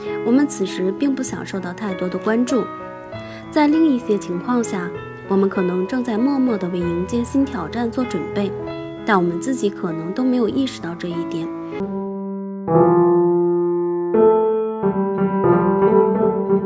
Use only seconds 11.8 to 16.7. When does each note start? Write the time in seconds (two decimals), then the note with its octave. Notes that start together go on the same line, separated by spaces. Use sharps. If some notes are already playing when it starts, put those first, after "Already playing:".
Already playing: G3
12.68 E3
12.75 F3
14.14 A3
14.83 G3
15.18 G3
15.44 F3
15.52 G3
15.82 G3
15.87 A3
16.15 A3
16.22 G3
16.49 G3